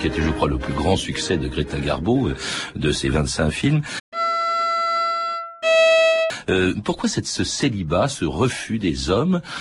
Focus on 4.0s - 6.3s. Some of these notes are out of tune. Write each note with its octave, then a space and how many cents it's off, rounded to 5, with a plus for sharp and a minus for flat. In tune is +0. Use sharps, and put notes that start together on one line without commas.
E5 +35
E5 -25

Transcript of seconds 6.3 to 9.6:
Euh, pourquoi cette, ce célibat, ce refus des hommes